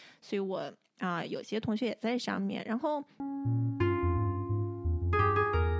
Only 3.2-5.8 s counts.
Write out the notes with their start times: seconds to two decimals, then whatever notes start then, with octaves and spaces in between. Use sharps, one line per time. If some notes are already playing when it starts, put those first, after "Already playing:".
Already playing: C#4
3.45 A#2
3.80 G2 F4
4.02 F2
4.17 G#2
4.26 G2
4.49 G#2
4.84 E2
5.01 F2
5.13 G#4
5.18 G2 G4
5.36 G#4
5.53 E2 A#4